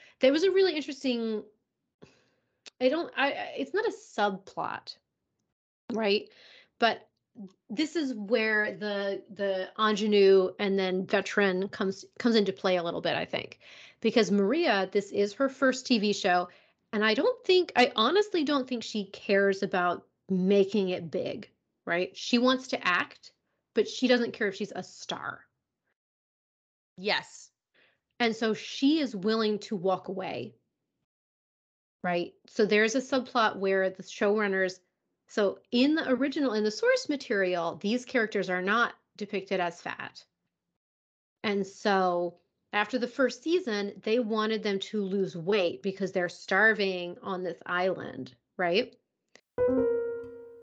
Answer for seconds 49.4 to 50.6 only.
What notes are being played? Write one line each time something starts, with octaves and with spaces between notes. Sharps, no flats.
B4
C4
A#4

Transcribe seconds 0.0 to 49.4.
There was a really interesting. I don't. I. It's not a subplot, right? But this is where the the ingenue and then veteran comes comes into play a little bit i think. Because maria this is her first tv show and i don't think i honestly don't think she cares about making it big right? She wants to act but she doesn't care if she's a star. Yes. And so she is willing to walk away. Right? So there's a subplot where the showrunners so in the original in the source material these characters are not depicted as fat. And so after the first season they wanted them to lose weight because they're starving on this island right?